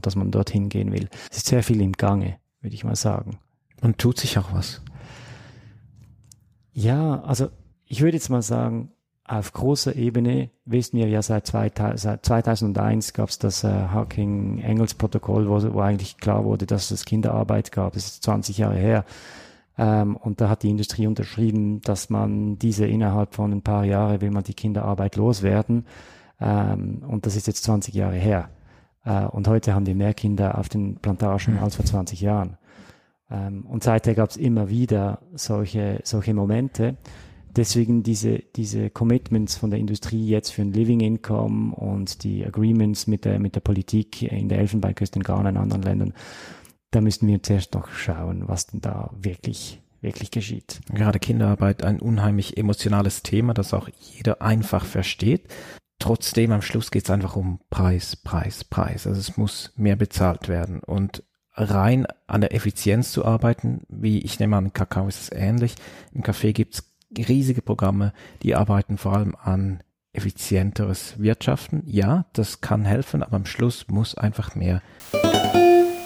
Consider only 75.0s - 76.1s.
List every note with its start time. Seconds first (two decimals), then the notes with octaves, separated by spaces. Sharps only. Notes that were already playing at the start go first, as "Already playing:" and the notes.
75.14 D5
75.24 E4
75.34 F#5
75.44 F#5
75.54 F4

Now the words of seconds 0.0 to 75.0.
dass man dorthin gehen will. Es ist sehr viel im Gange, würde ich mal sagen. Und tut sich auch was. Ja, also ich würde jetzt mal sagen, auf großer Ebene wissen wir ja seit, 2001 gab es das äh, Hacking-Engels-Protokoll, wo, wo eigentlich klar wurde, dass es Kinderarbeit gab. Das ist 20 Jahre her. Ähm, und da hat die Industrie unterschrieben, dass man diese innerhalb von ein paar Jahren will man die Kinderarbeit loswerden. Ähm, und das ist jetzt 20 Jahre her. Äh, und heute haben wir mehr Kinder auf den Plantagen als vor 20 Jahren. Ähm, und seither gab es immer wieder solche, solche Momente deswegen diese, diese Commitments von der Industrie jetzt für ein Living Income und die Agreements mit der, mit der Politik in der Elfenbeinküste, in Ghana, in anderen Ländern, da müssen wir zuerst noch schauen, was denn da wirklich wirklich geschieht. Gerade Kinderarbeit ein unheimlich emotionales Thema, das auch jeder einfach versteht. Trotzdem am Schluss geht es einfach um Preis, Preis, Preis. Also es muss mehr bezahlt werden. Und rein an der Effizienz zu arbeiten, wie ich nehme an, Kakao ist es ähnlich. Im Café gibt's riesige Programme, die arbeiten vor allem an effizienteres Wirtschaften. Ja, das kann helfen, aber am Schluss muss einfach mehr